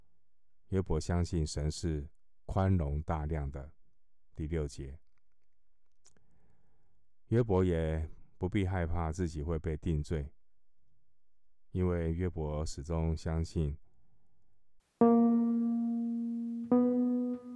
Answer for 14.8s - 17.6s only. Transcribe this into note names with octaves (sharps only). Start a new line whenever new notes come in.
A#3
B3